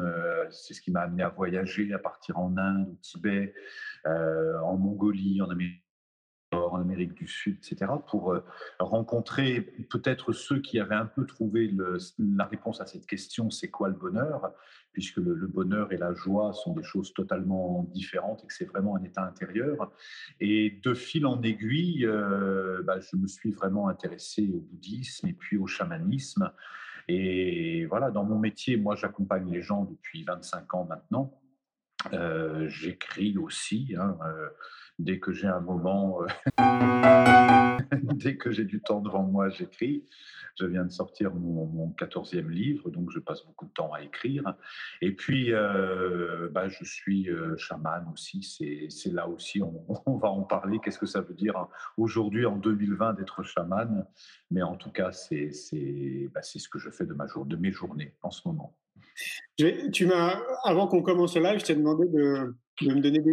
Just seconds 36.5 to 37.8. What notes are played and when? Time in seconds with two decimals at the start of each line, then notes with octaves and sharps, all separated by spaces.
36.58 B2 G5
36.81 B2
37.03 B2 E5
37.26 B2 F#5
37.48 B2 G5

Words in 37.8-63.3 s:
dès que j'ai du temps devant moi, j'écris. Je viens de sortir mon, quatorzième livre, donc je passe beaucoup de temps à écrire. Et puis, euh, bah, je suis euh, chaman aussi. C'est là aussi, on, va en parler. Qu'est-ce que ça veut dire hein, aujourd'hui, en 2020, d'être chaman? Mais en tout cas, c'est bah, ce que je fais de, ma jour, de mes journées en ce moment. Tu m'as, avant qu'on commence le live, je t'ai demandé de, de, me donner des